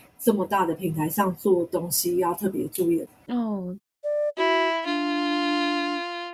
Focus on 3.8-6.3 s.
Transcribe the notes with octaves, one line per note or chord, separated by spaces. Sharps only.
D5
E4 F#4
D4 F4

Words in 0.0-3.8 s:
这么大的平台上做东西要特别注意的哦。